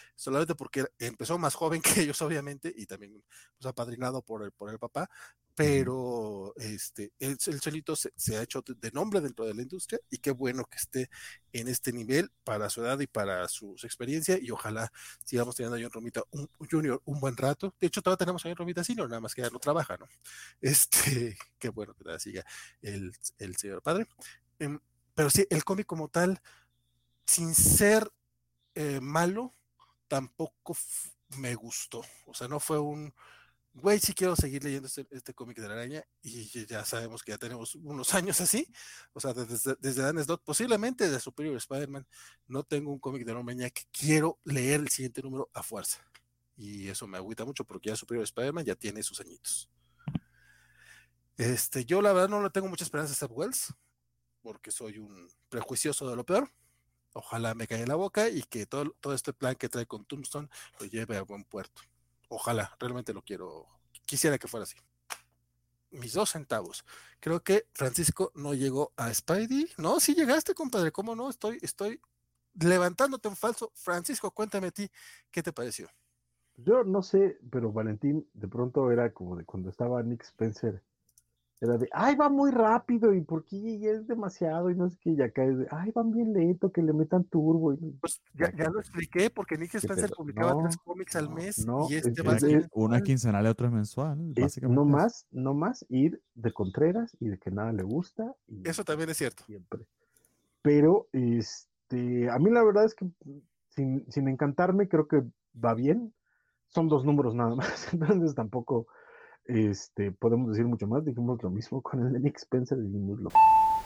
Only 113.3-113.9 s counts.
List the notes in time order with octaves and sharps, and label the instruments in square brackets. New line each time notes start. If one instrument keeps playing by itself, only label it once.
[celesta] A5